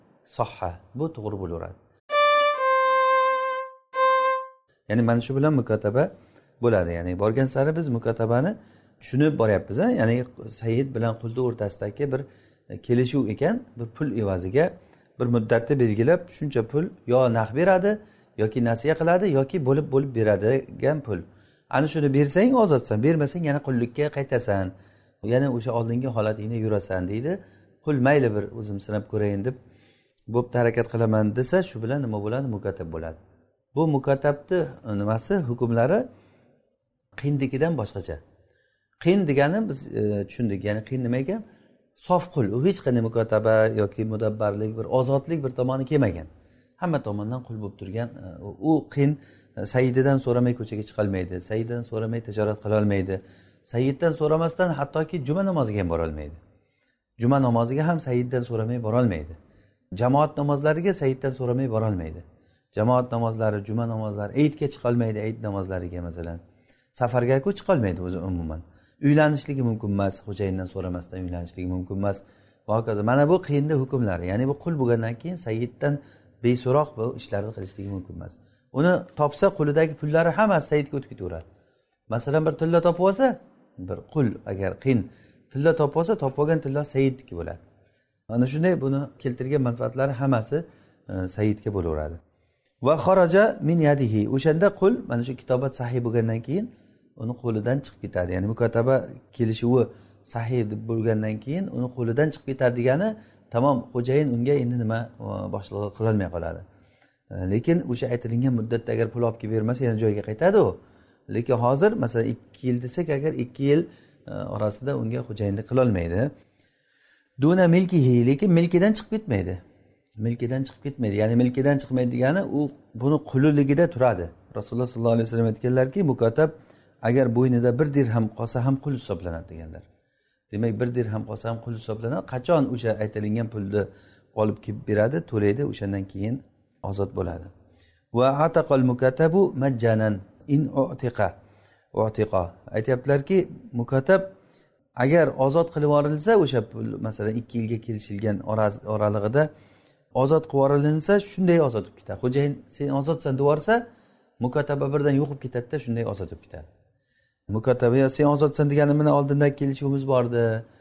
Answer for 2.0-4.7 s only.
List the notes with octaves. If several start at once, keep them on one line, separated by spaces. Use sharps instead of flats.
D5
C5
C5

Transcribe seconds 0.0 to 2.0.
sohha bu to'g'ri bo'laveradi.